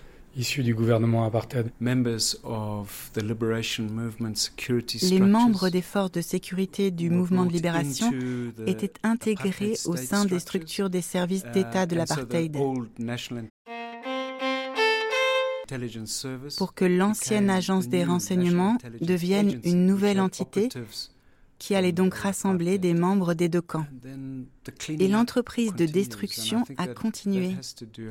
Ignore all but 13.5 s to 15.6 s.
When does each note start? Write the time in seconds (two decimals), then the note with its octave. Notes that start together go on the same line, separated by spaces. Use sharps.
13.68 A#3
14.03 C4
14.40 C4
14.76 A4
15.11 C5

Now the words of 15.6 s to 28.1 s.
pour que l'ancienne agence des renseignements devienne une nouvelle entité qui allait donc rassembler des membres des deux camps. Et l'entreprise de destruction a continué.